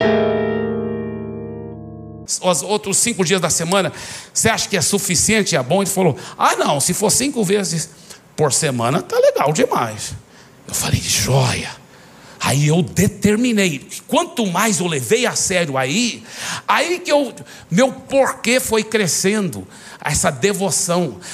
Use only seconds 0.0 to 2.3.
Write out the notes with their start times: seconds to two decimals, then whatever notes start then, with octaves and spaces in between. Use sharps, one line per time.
0.01 D#2 A2 G4 G#4 A#4 E5